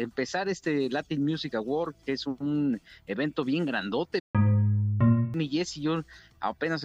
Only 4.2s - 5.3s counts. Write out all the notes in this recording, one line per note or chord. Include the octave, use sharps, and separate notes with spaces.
G#2
A#2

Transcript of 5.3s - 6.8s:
mi Jesse, yo apenas